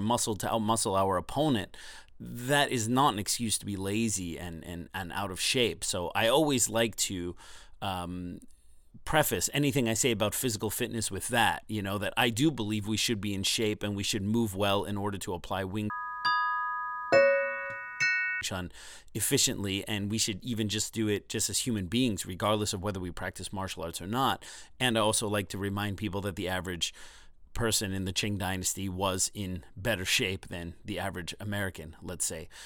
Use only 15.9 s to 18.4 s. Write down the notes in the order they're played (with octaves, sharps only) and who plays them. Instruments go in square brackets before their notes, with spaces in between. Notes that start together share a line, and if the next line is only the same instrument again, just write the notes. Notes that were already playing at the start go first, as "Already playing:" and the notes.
Already playing: [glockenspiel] B5 D#6 G#6
B5 D#6 G#6
[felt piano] C#5 [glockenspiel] F#6 A#6 C#7 E7
[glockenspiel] F#6 A#6 C#7 E7